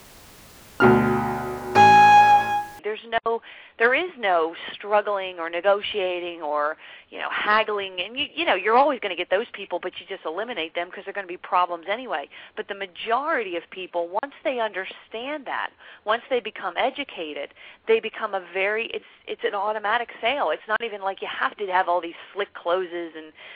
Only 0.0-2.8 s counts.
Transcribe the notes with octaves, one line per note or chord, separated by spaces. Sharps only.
D2 B2 F6
A1 G#5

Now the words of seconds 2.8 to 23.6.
There's no there is no struggling or negotiating or, you know, haggling and you you know, you're always going to get those people, but you just eliminate them because they're going to be problems anyway. But the majority of people once they understand that, once they become educated, they become a very it's it's an automatic sale. It's not even like you have to have all these slick closes and